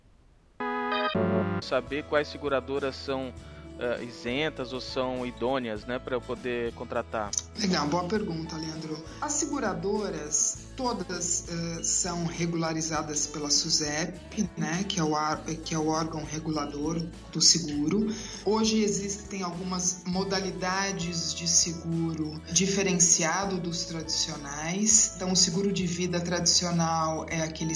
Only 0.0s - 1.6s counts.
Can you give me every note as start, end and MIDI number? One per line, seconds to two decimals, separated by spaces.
0.60 1.07 59
0.60 1.07 68
0.92 1.13 75
0.92 1.13 87
0.92 1.13 91
1.15 1.60 43
1.15 1.60 53
1.15 1.42 54
1.15 1.42 57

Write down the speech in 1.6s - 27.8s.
saber quais seguradoras são uh, isentas ou são idôneas, né, para eu poder contratar? Legal, boa pergunta, Leandro. As seguradoras todas uh, são regularizadas pela SUSEP, né, que é, o, que é o órgão regulador do seguro. Hoje existem algumas modalidades de seguro diferenciado dos tradicionais. Então, o seguro de vida tradicional é aquele